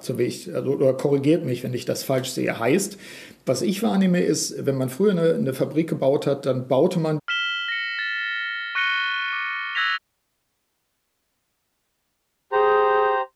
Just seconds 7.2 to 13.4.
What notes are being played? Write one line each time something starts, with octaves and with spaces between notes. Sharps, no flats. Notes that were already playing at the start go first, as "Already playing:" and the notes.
F6 B6 E7 G7
A#6 C#7
A6
C#6 F#6 A#6 C#7 D#7 G7
D6
E6 F#6 G#6 A#6 B6 F7
G4 G#4 C5 A#5